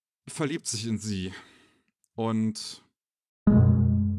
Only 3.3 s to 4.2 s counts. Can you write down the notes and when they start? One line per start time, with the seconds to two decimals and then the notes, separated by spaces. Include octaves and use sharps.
3.47 G#3
3.52 B2
3.57 F#2